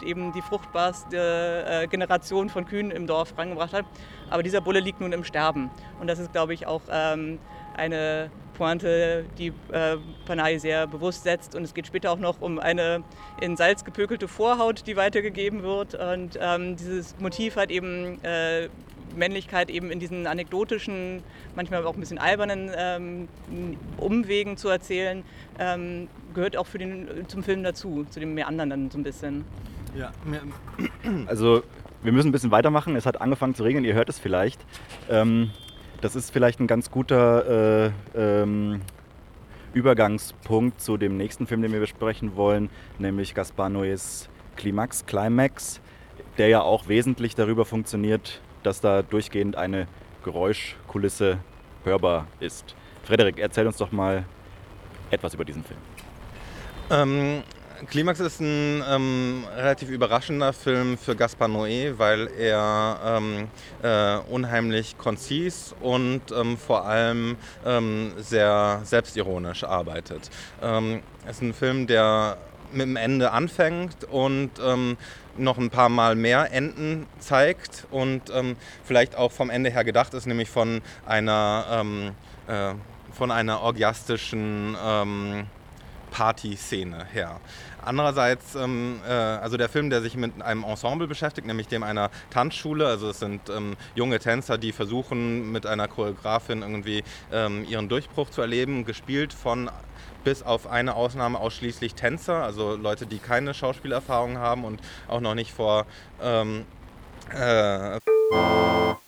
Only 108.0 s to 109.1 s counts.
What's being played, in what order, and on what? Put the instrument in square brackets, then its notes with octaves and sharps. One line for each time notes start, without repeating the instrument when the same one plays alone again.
[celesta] A4
[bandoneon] F2 A2 C6